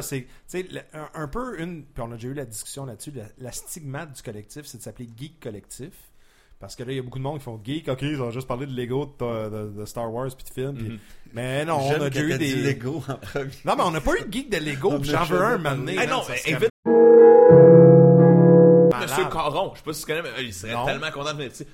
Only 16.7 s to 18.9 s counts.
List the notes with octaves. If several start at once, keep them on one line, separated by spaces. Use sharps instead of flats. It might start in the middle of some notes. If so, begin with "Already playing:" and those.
A#3 B3 E4 G#4
F#4 G#4 B4
C#3 F3 E4
D4 D#4 F4 G#4 B4